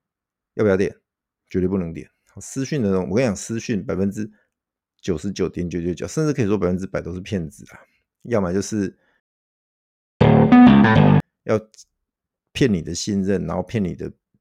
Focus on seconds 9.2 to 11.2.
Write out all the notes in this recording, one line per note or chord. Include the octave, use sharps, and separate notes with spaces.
D1
B3
C#2
A2
G1